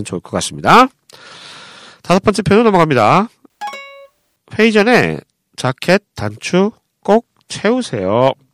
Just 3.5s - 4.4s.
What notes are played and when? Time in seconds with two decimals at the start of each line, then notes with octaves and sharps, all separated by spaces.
3.61 G#5
3.67 C#6
3.73 C#5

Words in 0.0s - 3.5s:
좋을 것 같습니다. 다섯 번째 표현 넘어갑니다.